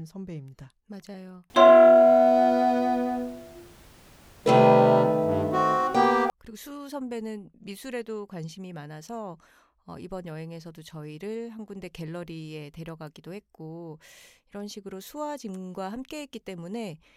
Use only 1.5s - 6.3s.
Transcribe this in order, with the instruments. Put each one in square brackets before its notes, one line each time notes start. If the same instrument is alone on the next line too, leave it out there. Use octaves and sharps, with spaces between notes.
[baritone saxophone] B3 [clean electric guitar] F4 E5 F5 [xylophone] C#5 C6
[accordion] C3 G3 [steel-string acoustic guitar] D#3 A3 B4
[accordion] G2
C4 F#4
[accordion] A#3 B3 G4 [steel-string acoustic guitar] G5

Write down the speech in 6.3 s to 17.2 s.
그리고 수 선배는 미술에도 관심이 많아서 어, 이번 여행에서도 저희를 한 군데 갤러리에 데려가기도 했고 이런 식으로 수와 짐과 함께했기 때문에